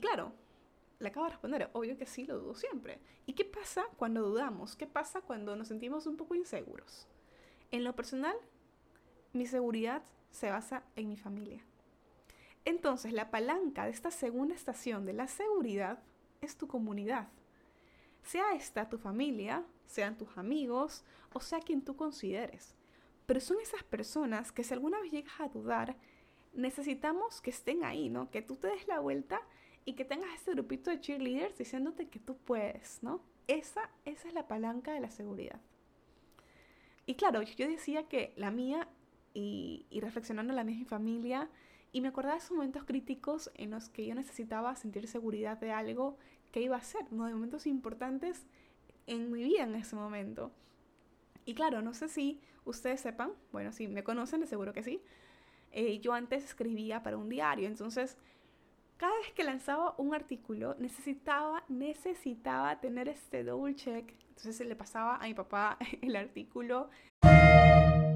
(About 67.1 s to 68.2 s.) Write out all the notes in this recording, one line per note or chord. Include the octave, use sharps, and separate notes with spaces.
D1 D#3 E3 D#5 F5